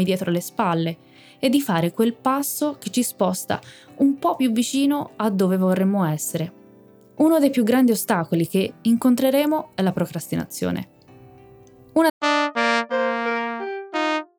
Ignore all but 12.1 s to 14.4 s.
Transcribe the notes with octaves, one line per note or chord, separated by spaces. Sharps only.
D4 D#5
A#3 D5
A#3 C5
A#4
G4
D#4 F4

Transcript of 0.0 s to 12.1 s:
dietro le spalle e di fare quel passo che ci sposta un po' più vicino a dove vorremmo essere. Uno dei più grandi ostacoli che incontreremo è la procrastinazione. Una